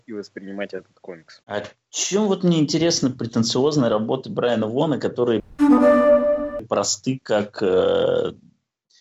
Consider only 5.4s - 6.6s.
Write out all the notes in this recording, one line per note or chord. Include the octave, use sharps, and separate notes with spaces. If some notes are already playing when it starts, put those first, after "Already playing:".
D4
B3
D5